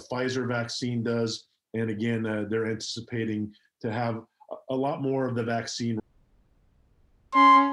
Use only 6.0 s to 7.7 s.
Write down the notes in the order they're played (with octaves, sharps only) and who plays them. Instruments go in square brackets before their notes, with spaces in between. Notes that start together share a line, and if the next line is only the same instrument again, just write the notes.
[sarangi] C#4 [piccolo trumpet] C6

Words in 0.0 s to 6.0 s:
Pfizer vaccine does. And again, uh, they're anticipating to have a lot more of the vaccine